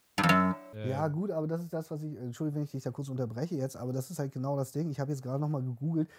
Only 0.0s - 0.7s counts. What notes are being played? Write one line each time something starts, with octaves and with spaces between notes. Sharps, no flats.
G2
F2
F#2